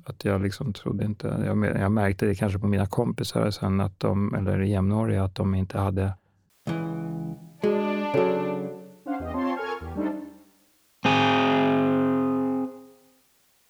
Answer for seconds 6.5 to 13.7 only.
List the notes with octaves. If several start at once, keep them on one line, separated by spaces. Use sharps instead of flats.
C#2 E3
G#3 D4 F#4 G#4
C#3 F#3 F#4 A4 C#5
C#4 D4 C5 F5 F#5
E2 G4 D#5
C4 F4 C#5 A5 C6
A4 A#4 G#5 C#6 F6 G#6
E2 G4
G3 A3 D4 D#4 A4 C5
C4 G#4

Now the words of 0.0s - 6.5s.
att jag liksom trodde inte, jag, jag, märkte det kanske på mina kompisar sen, att de, eller jämnåriga, att de inte hade